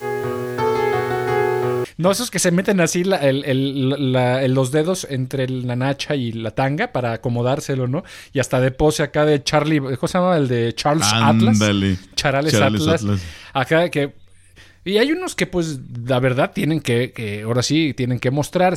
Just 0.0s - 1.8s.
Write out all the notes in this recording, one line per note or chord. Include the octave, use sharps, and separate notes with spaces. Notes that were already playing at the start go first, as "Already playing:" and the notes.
Already playing: B2 G#4
B2
B2 A4
G#4
B2 F#4
F#4
B2 G#4
B2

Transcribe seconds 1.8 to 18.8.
No, esos que se meten así la- el- el- la- el- los dedos entre la nacha y la tanga para acomodárselo, ¿no? Y hasta de pose acá de Charlie, ¿cómo se llama? El de Charles Atlas. Charales, Charales Atlas. Atlas. Acá que. Y hay unos que, pues, la verdad, tienen que, que, ahora sí, tienen que mostrar.